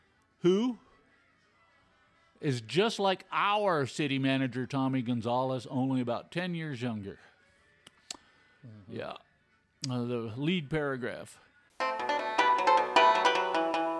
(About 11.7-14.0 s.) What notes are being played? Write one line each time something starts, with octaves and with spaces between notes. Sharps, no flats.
A3 C4
B2
D4
A3
B2 G4 B4
F#3
A4 C5
B2
A3 G4 B4
F#3
G4 B4
F#3
E3
E3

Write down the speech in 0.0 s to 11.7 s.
who is just like our city manager, Tommy Gonzalez, only about 10 years younger. Yeah. Uh, the lead paragraph.